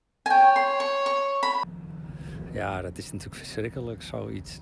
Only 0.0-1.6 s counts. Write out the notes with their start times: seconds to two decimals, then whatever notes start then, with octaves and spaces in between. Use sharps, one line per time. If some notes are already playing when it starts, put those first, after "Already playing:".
0.26 G#5
0.30 C#5 G5
0.56 C6
0.80 C#6
1.06 C#6
1.43 B5